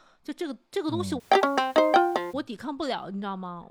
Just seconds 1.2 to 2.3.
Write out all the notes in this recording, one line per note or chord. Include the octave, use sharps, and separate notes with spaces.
G4 F5 G5
C#4
C4
D#4 C5
F4 G5
F3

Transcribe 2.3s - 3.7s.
我抵抗不了，你知道吗？